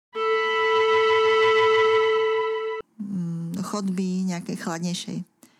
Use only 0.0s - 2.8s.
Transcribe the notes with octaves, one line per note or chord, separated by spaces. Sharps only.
A4 B5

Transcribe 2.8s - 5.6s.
Mm, chodby nejakej chladnejšej.